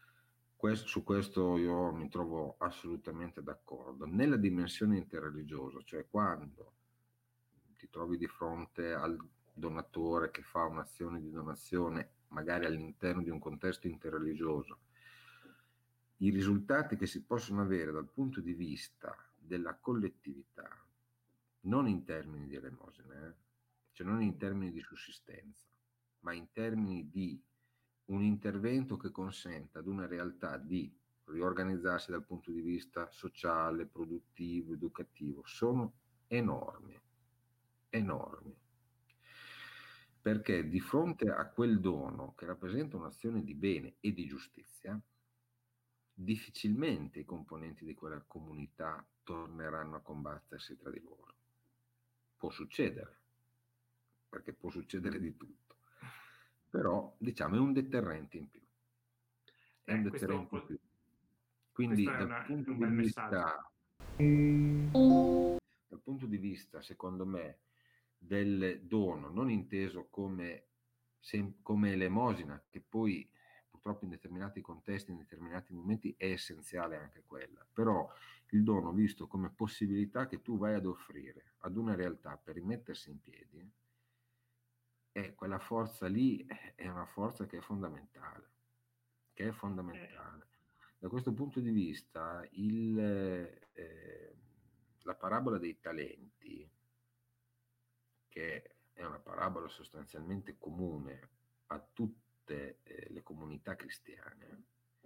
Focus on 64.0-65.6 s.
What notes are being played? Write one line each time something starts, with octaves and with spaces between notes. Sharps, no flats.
D3
C4
F4